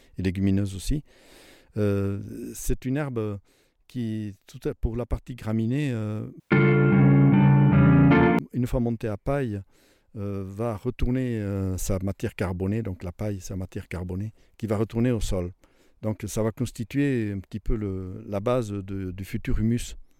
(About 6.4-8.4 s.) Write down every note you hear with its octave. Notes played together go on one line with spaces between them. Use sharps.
C#3 G3 D4 F4 A4
C#3 G3 C#4
C#3 G3 D4
E2 C#3 G3 C#4
F3 A#3 D4 F4 A4